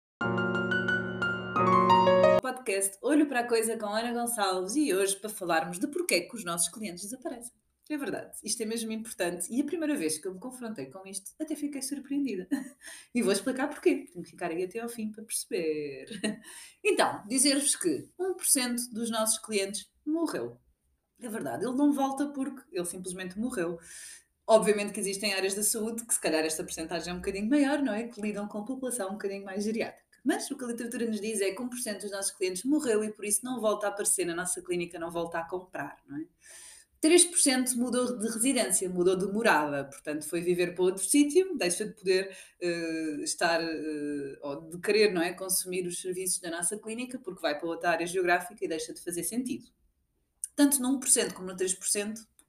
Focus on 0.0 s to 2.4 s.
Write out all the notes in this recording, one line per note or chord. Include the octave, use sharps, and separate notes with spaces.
A#2 F#3 F6
F6
F6
F#6
F#6
F6
A#2 F#3 D#6
C#6
C6
A#5
C#5
D#5